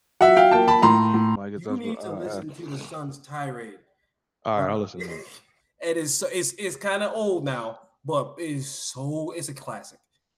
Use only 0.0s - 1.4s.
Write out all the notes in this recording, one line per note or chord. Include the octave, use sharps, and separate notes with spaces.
F#3 E5 F#5
F5 G5
A#3 G5 A5
A5 B5
A2 A#5 C6
A2